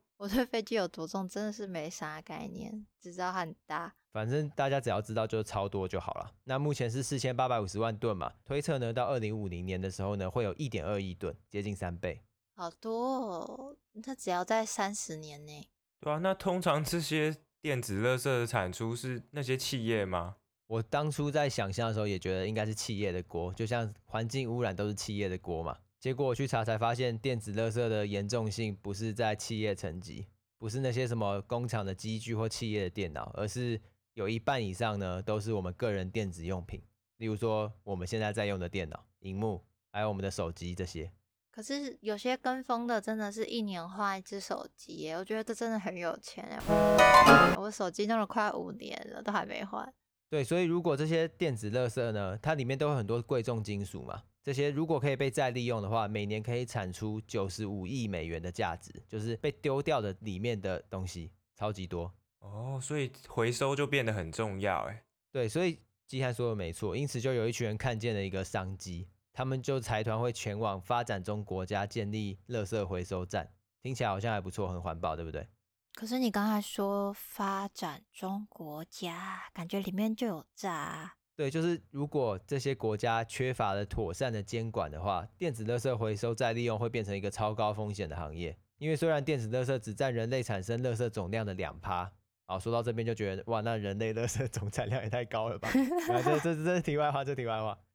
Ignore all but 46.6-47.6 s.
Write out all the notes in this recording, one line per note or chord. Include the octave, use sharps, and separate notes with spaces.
E3 G#3
D5 D#5 F#5 B5
A5 C6
D3 A3 A#3 C#4 G#4 F6
F3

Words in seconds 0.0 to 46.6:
我对飞机有多重真的是没啥概念，只知道很大。反正大家只要知道就是超多就好了。那目前是四千八百五十万吨嘛，推测呢到二零五零年的时候呢会有一点二亿吨，接近三倍。好多哦，它只要在三十年内。对啊，那通常这些电子垃圾的产出是那些企业吗？我当初在想象的时候也觉得应该是企业的锅，就像环境污染都是企业的锅嘛。结果我去查才发现，电子垃圾的严重性不是在企业层级，不是那些什么工厂的机具或企业的电脑，而是有一半以上呢都是我们个人电子用品，例如说我们现在在用的电脑、荧幕，还有我们的手机这些。可是有些跟风的，真的是一年换一只手机耶，我觉得这真的很有钱哎！